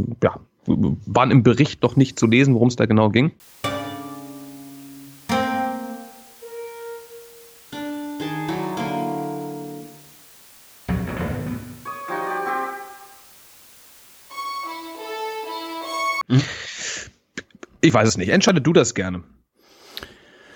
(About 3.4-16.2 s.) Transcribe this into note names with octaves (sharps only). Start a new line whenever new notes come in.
C#3 D5
A#3 C4
A#4
D4 D5
D#3 G#4 A5
F#3 D#4 E4 D5
D3 A#3
A#1 F2 C3 F#3
B1 G2 C#3 F#3
F#2 A2 D3 F3
G#2 B2 D#3
D2 F3 B3
C#5 D#6
F3 G3 D#4 F#4
G4 D5
C4 F#4 G4
C#6
E4
A4
E4
C#6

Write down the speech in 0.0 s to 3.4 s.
ja, waren im Bericht noch nicht zu lesen, worum es da genau ging.